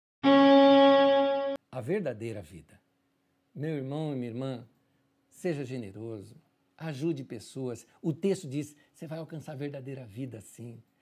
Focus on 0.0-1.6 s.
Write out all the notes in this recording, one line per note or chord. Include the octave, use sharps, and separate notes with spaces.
C#4